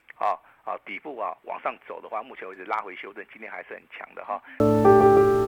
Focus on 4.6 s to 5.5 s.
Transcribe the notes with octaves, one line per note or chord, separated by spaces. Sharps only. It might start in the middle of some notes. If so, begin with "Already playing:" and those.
Already playing: A2 A3 D4 A4
G4
G4
G4